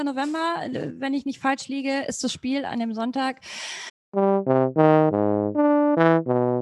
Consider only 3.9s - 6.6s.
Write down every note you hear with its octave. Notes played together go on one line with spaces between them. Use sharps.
G3
C3
D#3
G#2
D4
E3
B2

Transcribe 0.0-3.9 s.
November, äh, wenn ich nicht falsch liege, ist das Spiel an dem Sonntag.